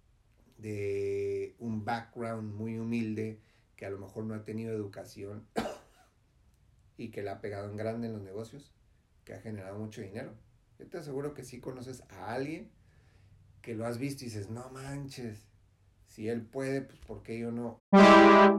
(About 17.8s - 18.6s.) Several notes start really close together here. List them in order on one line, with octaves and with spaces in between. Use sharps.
G3 G4 G#3 E4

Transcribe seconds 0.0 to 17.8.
de un background muy humilde, que a lo mejor no ha tenido educación y que la ha pegado en grande en los negocios, que ha generado mucho dinero. Yo te aseguro que sí conoces a alguien que lo has visto y dices, no manches, si él puede, pues ¿por qué yo no?